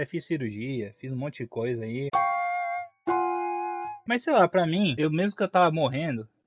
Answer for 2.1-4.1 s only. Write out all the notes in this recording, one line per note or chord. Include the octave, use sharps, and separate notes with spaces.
F5 G5 C#6
F4 F#5 G#5 C6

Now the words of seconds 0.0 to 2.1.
Daí fiz cirurgia, fiz um monte de coisa aí.